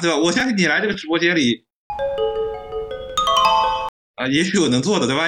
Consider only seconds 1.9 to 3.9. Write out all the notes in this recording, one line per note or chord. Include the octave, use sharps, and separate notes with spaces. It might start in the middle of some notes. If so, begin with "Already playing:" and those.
Already playing: G#5
C#5
A4
A4
F#5
A4
C5
C5
D#6
E5 C#6
C6
E5 A5
C5